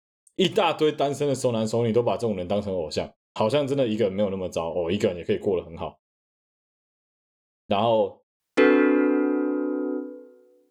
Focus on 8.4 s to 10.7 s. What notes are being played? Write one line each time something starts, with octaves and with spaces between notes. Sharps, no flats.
C4 D4 F#4 A4 B4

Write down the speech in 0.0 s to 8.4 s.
一大堆单身的熟男熟女都把这种人当成偶像，好像真的一个人没有那么糟哦，一个人也可以过得很好。然后